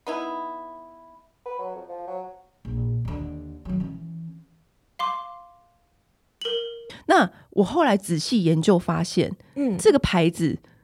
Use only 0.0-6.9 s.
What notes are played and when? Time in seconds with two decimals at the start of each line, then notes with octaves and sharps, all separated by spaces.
0.07 B3 D#4 E4
1.45 B4
1.58 F#3
1.75 F2
1.89 F3
2.07 F#3
2.65 A#1
3.05 D#2 D3
3.65 D#3 F#3
3.80 E3 C#4
4.99 F5 C6 D6
6.41 A#4 F#7